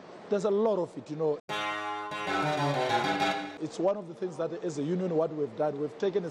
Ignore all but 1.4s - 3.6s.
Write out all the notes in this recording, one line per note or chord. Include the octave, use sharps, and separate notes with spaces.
G#2 G#3
G#2 G#3
F#2 F#3
D3
C#3
B2
A2
F#2
F#2